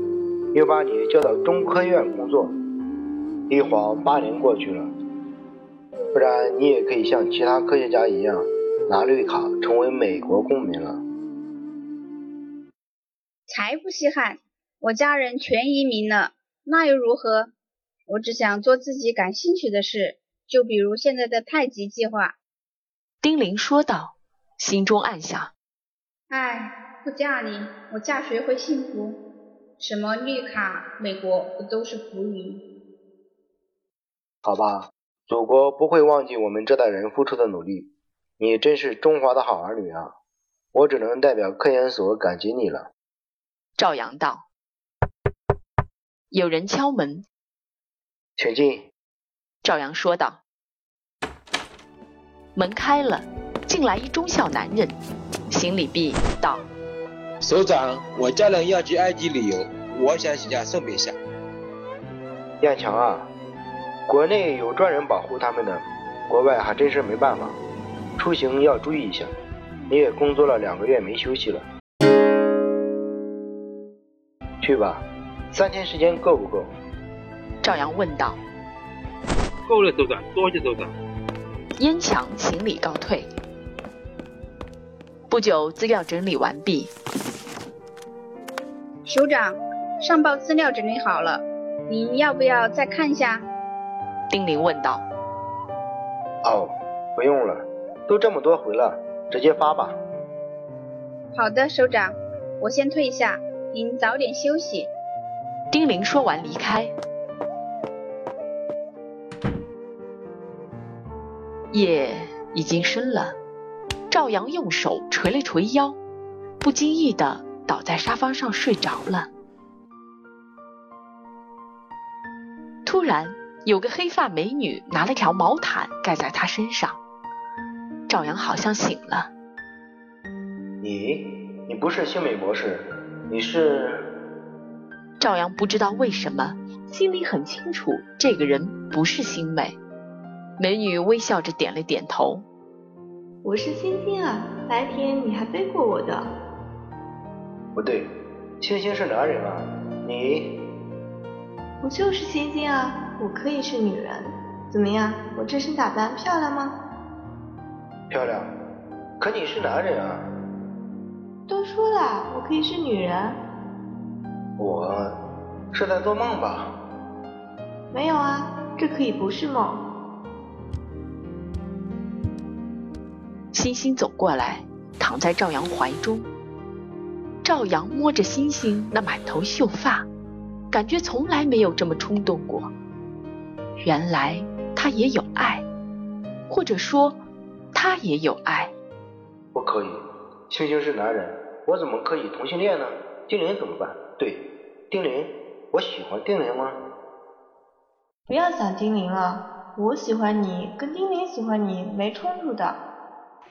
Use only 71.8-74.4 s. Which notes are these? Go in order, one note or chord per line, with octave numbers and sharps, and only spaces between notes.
G#3 C#4 D#4 G#4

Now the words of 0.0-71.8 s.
又把你叫到中科院工作。一晃八年过去了，不然你也可以像其他科学家一样拿绿卡成为美国公民了。”才不稀罕！我家人全移民了，那又如何？我只想做自己感兴趣的事，就比如现在的太极计划。丁玲说道，心中暗想：哎，不嫁你，我嫁谁会幸福？什么绿卡，美国不都是浮云？好吧，祖国不会忘记我们这代人付出的努力。你真是中华的好儿女啊！我只能代表科研所感激你了。赵阳道：“有人敲门，请进。”赵阳说道。门开了，进来一中校男人，行礼毕道：“首长，我家人要去埃及旅游，我想请假送别下。”燕强啊，国内有专人保护他们的，国外还真是没办法，出行要注意一下。你也工作了两个月没休息了，